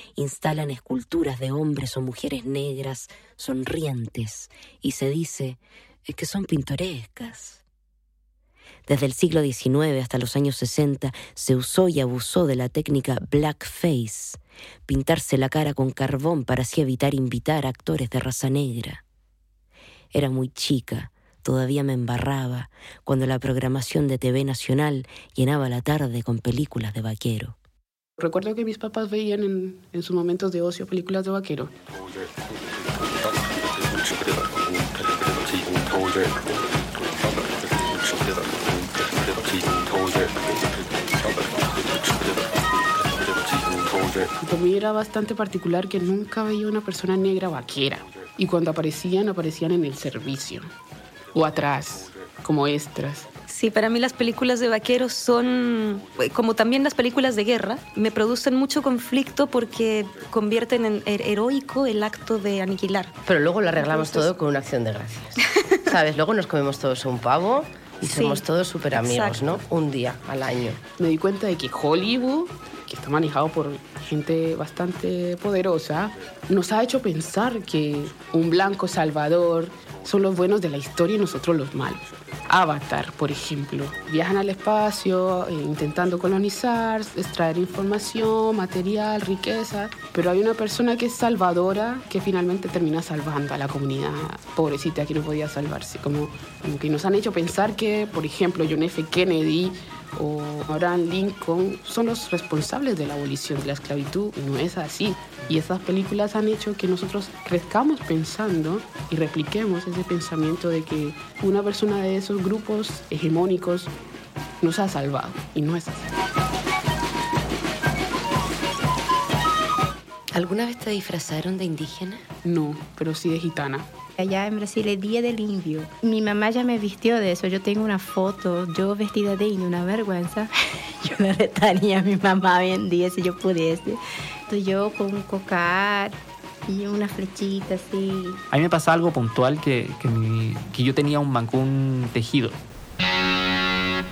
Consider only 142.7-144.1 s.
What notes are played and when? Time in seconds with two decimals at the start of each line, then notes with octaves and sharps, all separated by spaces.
143.00 F#3 C#4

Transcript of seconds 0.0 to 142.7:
instalan esculturas de hombres o mujeres negras sonrientes y se dice que son pintorescas. Desde el siglo XIX hasta los años 60 se usó y abusó de la técnica blackface, pintarse la cara con carbón para así evitar invitar a actores de raza negra. Era muy chica, todavía me embarraba cuando la programación de TV Nacional llenaba la tarde con películas de vaquero. Recuerdo que mis papás veían en, en sus momentos de ocio películas de vaquero. Para mí era bastante particular que nunca veía una persona negra vaquera. Y cuando aparecían, aparecían en el servicio. O atrás, como extras. Sí, para mí las películas de vaqueros son, eh, como también las películas de guerra, me producen mucho conflicto porque convierten en heroico el acto de aniquilar. Pero luego lo arreglamos todo con una acción de gracias. ¿Sabes? Luego nos comemos todos un pavo y somos todos súper amigos, ¿no? Un día al año. Me di cuenta de que Hollywood, que está manejado por gente bastante poderosa, nos ha hecho pensar que un blanco salvador son los buenos de la historia y nosotros los malos. Avatar, por ejemplo. Viajan al espacio eh, intentando colonizar, extraer información, material, riqueza, pero hay una persona que es salvadora que finalmente termina salvando a la comunidad pobrecita que no podía salvarse. Como, como que nos han hecho pensar que, por ejemplo, John F. Kennedy o Abraham Lincoln son los responsables de la abolición de la esclavitud. No es así. Y esas películas han hecho que nosotros crezcamos pensando y repliquemos ese pensamiento de que una persona de esos grupos hegemónicos nos ha salvado. Y no es así. ¿Alguna vez te disfrazaron de indígena? No, pero sí de gitana. Allá en Brasil el Día del Indio. Mi mamá ya me vistió de eso. Yo tengo una foto, yo vestida de indio, una vergüenza. Yo le retaría a mi mamá hoy en día si yo pudiese. Yo con un cocar y una flechita así. A mí me pasa algo puntual que, que, mi- que yo tenía un mancún tejido